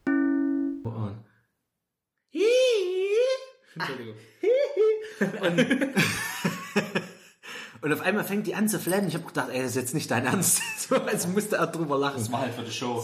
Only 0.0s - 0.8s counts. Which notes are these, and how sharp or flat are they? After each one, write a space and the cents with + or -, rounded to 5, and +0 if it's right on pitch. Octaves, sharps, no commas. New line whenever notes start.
C#4 +0 E4 -5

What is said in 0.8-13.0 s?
on. Entschuldigung. Und auf einmal fängt die an zu flennen. Ich habe gedacht, ey, das ist jetzt nicht dein Ernst. so, also musste er drüber lachen. Das war halt für die Show.